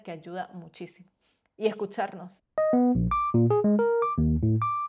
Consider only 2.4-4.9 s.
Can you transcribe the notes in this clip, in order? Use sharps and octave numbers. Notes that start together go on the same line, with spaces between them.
D#5
B3
A#1
D6
A#2
G#4
G#3
A#4
D6
D#2
A2
D6